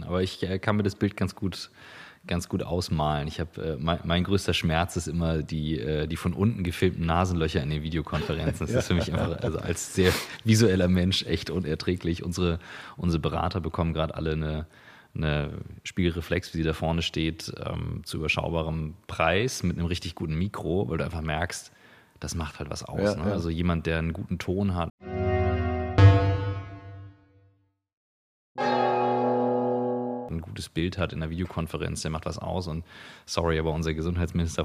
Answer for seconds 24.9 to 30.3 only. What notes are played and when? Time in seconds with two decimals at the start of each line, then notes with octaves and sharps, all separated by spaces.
25.02 E2 G2 F#4 C5 D#5 F5
25.98 G2
28.58 B2 A3 G#4 C5 D5 G5 G#5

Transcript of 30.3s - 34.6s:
ein gutes Bild hat in der Videokonferenz, der macht was aus. Und sorry, aber unser Gesundheitsminister